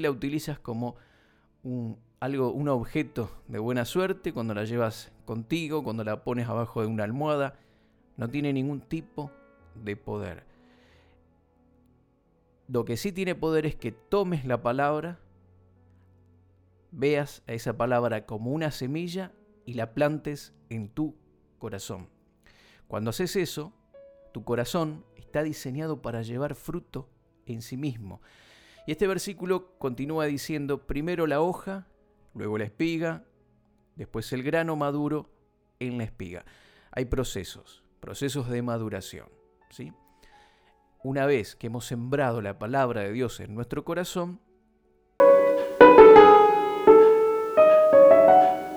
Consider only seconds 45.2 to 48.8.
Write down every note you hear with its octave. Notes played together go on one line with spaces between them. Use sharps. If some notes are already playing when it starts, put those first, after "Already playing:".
Already playing: B4 C#5
B4
A4
G#4
A4
D#5
C#5
E5
F#5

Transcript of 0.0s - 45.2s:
la utilizas como un, algo, un objeto de buena suerte, cuando la llevas contigo, cuando la pones abajo de una almohada, no tiene ningún tipo de poder. Lo que sí tiene poder es que tomes la palabra veas a esa palabra como una semilla y la plantes en tu corazón. Cuando haces eso, tu corazón está diseñado para llevar fruto en sí mismo. Y este versículo continúa diciendo, primero la hoja, luego la espiga, después el grano maduro en la espiga. Hay procesos, procesos de maduración. ¿sí? Una vez que hemos sembrado la palabra de Dios en nuestro corazón,